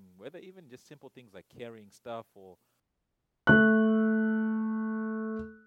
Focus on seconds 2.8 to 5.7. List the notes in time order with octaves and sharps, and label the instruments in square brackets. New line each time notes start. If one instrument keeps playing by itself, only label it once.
[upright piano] A3 F#6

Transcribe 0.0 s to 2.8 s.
whether even just simple things like carrying stuff or